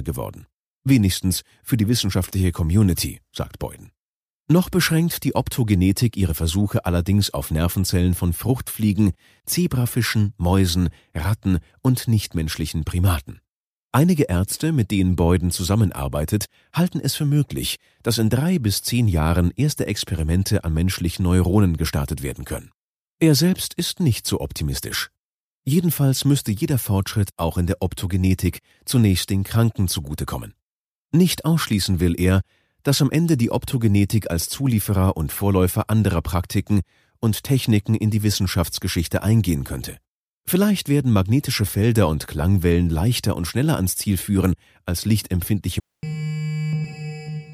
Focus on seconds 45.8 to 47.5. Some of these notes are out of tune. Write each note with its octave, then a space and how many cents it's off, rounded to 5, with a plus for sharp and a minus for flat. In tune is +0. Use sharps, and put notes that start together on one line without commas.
D#3 -25
D#3 -35